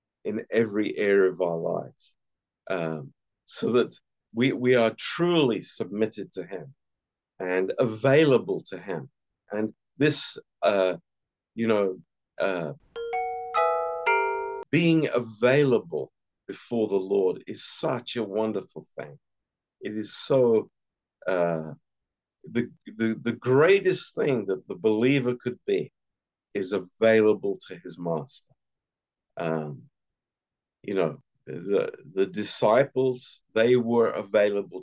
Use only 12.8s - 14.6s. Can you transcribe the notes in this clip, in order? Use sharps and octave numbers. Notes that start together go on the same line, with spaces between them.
A#4
F#5
B4 E5 G#5 D#6 E6
G4 A4 A#5 F6 C7 D7